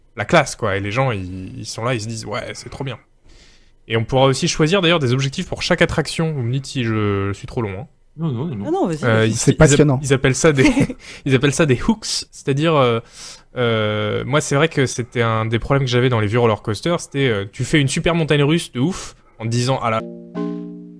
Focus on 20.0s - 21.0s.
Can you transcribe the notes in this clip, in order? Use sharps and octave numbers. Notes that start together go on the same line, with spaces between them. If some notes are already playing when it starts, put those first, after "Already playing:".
Already playing: F3 A#3 F4 A#4 D5
F3 A#3 D4 G#4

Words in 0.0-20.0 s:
la classe, quoi. Et les gens, ils, ils sont là, ils se disent, ouais, c'est trop bien. Et on pourra aussi choisir d'ailleurs des objectifs pour chaque attraction. Vous me dites si je suis trop long. Hein. Non, non, non. non. Ah non, vas-y. Euh, C'est passionnant. Ils, appellent ça des, ils appellent ça des hooks, c'est-à-dire, euh, euh, moi c'est vrai que c'était un des problèmes que j'avais dans les vieux roller coasters, c'était euh, tu fais une super montagne russe de ouf en disant ah là